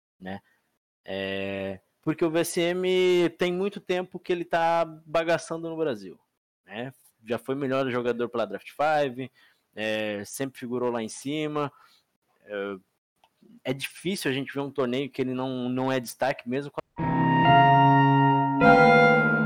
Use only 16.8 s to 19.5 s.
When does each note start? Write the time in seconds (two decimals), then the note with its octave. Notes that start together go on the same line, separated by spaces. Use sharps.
16.99 C3 E3 A#5
17.44 C#3 C#4 F5
18.61 D#3 A3 A#3 B4 F5 G5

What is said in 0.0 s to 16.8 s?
né? É, porque o VSM tem muito tempo que ele tá bagaçando no Brasil, né? Já foi melhor jogador pela Draft 5, é, sempre figurou lá em cima. É, é difícil a gente ver um torneio que ele não, não é destaque, mesmo com